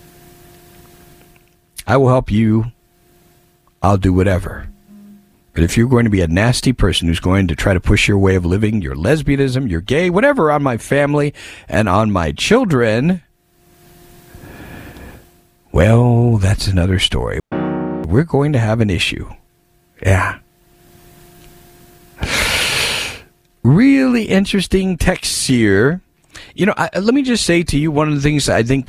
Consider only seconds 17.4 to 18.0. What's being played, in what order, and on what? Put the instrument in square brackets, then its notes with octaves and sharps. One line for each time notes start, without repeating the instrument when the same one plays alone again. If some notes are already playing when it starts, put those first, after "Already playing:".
[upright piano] E2 D#3 F#3